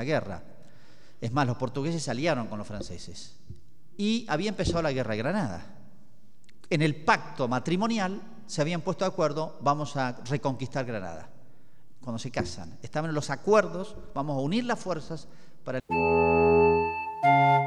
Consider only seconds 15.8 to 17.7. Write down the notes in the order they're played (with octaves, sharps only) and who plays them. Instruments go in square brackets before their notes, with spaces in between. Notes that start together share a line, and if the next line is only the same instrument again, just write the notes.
[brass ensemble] E2 G#4 [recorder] A5
[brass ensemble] C#3 A5 [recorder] F5